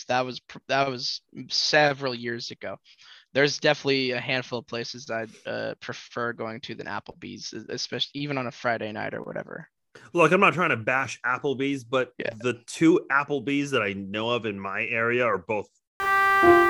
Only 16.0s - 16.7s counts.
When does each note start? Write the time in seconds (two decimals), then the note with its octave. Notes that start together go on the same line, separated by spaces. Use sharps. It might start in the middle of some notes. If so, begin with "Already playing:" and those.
Already playing: G4
16.43 F4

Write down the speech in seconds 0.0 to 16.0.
That was that was several years ago there's definitely a handful of places I'd uh, prefer going to than Applebee's, especially even on a Friday night or whatever. Look, I'm not trying to bash Applebee's, but yeah. the two Applebee's that I know of in my area are both